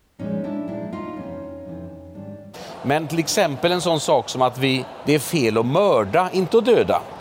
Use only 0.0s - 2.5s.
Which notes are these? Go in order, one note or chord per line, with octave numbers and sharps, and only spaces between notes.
A#2 F3 G#3 C#4 D#4
D4 E4
A#2 F3 G#3 D4 E4
D#4 F4
F2 C3 E3 C#4 D#4
F2 C3 E3
G#2 D#3 G3 D4